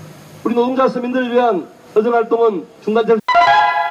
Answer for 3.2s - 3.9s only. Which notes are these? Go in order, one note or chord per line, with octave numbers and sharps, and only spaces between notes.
B5
F5
B5
G#5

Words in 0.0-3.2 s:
우리 노동자 서민들을 위한 어정활동은 중단될